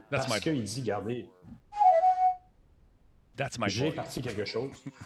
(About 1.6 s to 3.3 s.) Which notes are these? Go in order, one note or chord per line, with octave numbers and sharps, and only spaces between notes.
G#5
F#5
E5
F#5